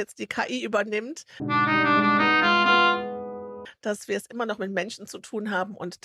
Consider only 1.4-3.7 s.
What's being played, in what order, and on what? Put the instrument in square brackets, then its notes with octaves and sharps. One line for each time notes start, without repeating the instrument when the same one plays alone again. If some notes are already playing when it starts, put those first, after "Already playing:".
Already playing: [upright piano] G#2 B2 D3
[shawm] D4
D#4
[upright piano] G3
[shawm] D4
[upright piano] G#3
[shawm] D4
[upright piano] B3 [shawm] D#4
[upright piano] G#3 [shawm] F4
[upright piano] B3 [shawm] F4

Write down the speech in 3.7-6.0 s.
dass wir es immer noch mit Menschen zu tun haben und